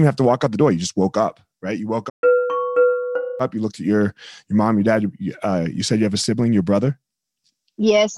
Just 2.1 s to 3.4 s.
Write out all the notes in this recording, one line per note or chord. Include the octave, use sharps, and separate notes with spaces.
B4
C#6
B4
C5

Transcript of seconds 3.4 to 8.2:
up you looked at your your mom your dad you, uh, you said you have a sibling your brother Yes,